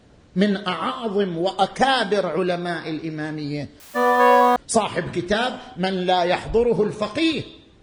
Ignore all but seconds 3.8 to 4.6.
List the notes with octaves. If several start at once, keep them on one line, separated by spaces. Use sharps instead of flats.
B3 D5
C#5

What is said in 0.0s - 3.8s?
من أعظم وأكابر علماء الإمامية.